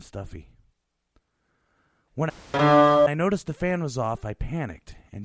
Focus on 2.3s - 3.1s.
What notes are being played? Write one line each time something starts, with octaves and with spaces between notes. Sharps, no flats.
C#3
D3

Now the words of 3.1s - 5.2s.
I noticed the fan was off, I panicked and